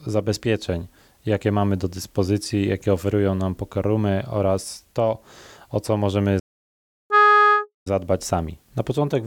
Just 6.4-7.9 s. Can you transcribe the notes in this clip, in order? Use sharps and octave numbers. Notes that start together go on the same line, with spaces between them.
G#4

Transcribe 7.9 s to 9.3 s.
zadbać sami. Na początek